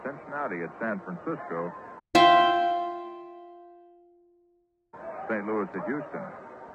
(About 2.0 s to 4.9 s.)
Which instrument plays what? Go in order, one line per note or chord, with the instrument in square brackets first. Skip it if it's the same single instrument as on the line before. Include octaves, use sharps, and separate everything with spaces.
[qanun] F4 E5 G5